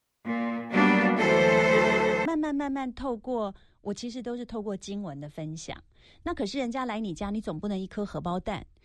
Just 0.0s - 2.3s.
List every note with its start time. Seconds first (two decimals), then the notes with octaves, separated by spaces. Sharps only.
0.24 A#2
0.72 F#3 G3 A#3 B3 D4
1.17 D2 E3 F#3 A4 C5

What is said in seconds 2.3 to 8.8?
慢慢慢慢透过我其实都是透过经文的分享。那可是人家来你家，你总不能一颗荷包蛋，